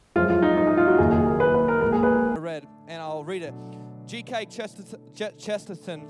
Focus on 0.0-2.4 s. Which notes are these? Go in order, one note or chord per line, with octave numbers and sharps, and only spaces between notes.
F#2 F3 G#3 F4
F4
D#4
D#4
D#4
F4
F#4
F#1 F#2 D#3 A#3 G#4
G#4
A#4
B4
B4
A#4
A#1 A#2 G#3 A#4
G#4
B4